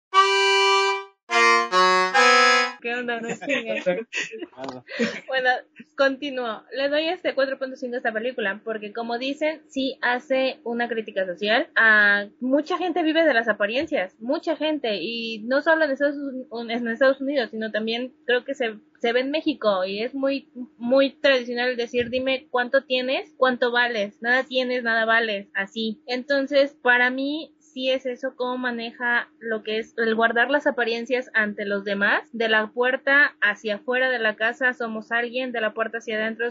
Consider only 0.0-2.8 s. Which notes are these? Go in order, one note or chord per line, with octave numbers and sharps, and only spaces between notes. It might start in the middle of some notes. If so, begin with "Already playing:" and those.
G4 B5
A#3 F4
F#3
B3 C4 G#5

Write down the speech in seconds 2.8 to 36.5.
¿Qué onda? No. Bueno, continúo. Le doy este 4.5 a esta película porque como dicen, sí hace una crítica social. Mucha gente vive de las apariencias, mucha gente y no solo en Estados, en Estados Unidos, sino también creo que se se ve en México y es muy muy tradicional decir dime cuánto tienes, cuánto vales, nada tienes, nada vales, así. Entonces, para mí sí es eso cómo maneja lo que es el guardar las apariencias ante los demás. De la puerta hacia afuera de la casa somos alguien, de la puerta hacia adentro